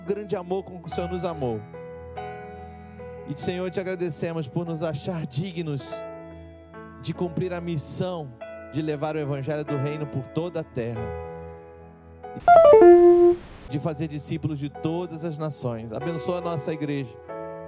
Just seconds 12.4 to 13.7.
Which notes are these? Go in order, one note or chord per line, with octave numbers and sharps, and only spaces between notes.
F5
E5
D5
A4
F4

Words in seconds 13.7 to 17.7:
de fazer discípulos de todas as nações. Abençoa a nossa igreja,